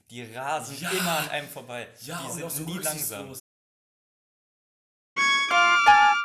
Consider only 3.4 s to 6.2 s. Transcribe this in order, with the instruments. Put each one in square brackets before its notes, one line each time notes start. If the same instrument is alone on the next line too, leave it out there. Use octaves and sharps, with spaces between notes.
[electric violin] C#6 G#6
[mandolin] F4 [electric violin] D6 F6
[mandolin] G#5 A5